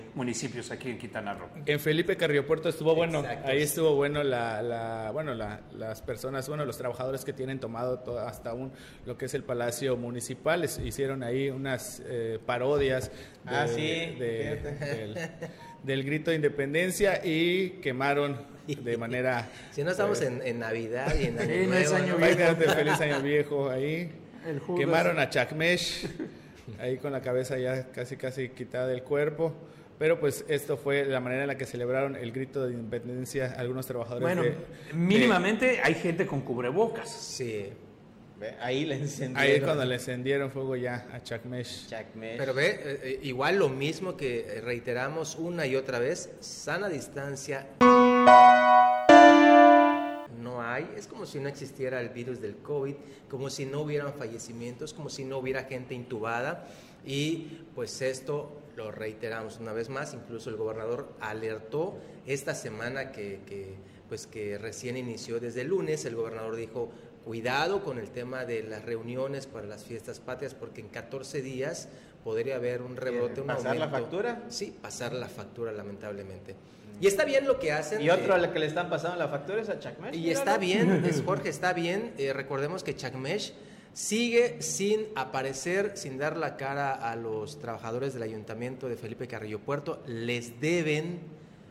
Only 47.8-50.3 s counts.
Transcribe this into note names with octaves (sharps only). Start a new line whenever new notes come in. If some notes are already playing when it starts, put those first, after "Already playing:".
B3 C#6
D#5 F#5 B5 C#6
D4 E4 D5 F5